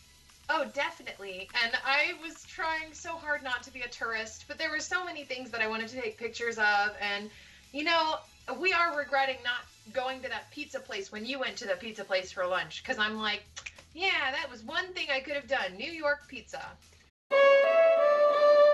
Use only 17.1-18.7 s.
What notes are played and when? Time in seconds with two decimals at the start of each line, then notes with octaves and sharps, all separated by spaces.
17.32 C#5
17.66 E5
18.00 D5
18.33 D5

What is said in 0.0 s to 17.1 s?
Oh, definitely. And I was trying so hard not to be a tourist, but there were so many things that I wanted to take pictures of. And, you know, we are regretting not going to that pizza place when you went to the pizza place for lunch. Because I'm like, yeah, that was one thing I could have done New York pizza.